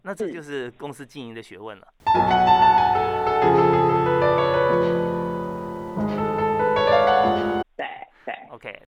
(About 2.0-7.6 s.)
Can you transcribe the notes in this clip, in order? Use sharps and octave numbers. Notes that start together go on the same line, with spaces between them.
A5
B1 B2 F#3 G#5
F#5
A5
A5
G#5
A4
A4
F2 C#3 F3 G#4
A4
G#4
A4
B4
D5
C#5
B4
F1 F2 F3
G#1 G#2 G#3
A4
A4
B4
C#5
D5
F5
F#5
F1 F2 F3 G#3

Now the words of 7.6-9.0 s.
对 对，OK，